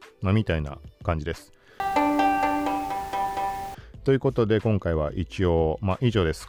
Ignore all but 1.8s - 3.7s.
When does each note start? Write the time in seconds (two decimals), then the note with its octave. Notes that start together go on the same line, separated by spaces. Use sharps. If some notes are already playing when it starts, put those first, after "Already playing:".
Already playing: G4
1.96 D4
2.19 G4
2.43 D4
2.66 G3
2.90 G3
3.13 G3
3.37 G3